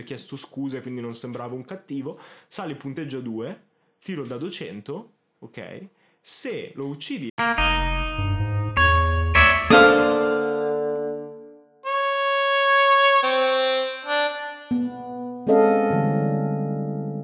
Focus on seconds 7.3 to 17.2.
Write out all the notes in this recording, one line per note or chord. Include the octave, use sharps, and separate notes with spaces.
A#3
F1 D#4
G2
G#2
E2 C#5
D2 C#5 D5 E5
D3 A#3 D4 A4 C5 D5 F5 D#6
C#5
C4
D4
B3
G#3 C4 C#4 A4 D#5 F5
D3 E3 G3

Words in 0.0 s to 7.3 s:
chiesto scuse, quindi non sembrava un cattivo. Sale il punteggio a due, tiro il dado 100, ok? Se lo uccidi,